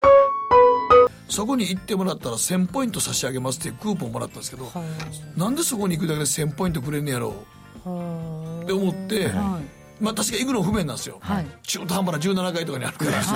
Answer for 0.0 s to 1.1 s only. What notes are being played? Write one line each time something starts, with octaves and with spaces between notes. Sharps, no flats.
C#5 C#6
B4 B5
B4 D#6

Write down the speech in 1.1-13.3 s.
そこに行ってもらったら1000ポイント差し上げますっていうクーポンもらったんですけど、なんでそこに行くだけで1000ポイントくれんねやろう？って思って、まあ確か行くの不便なんですよ、はい、中途半端な17階とかにあるから、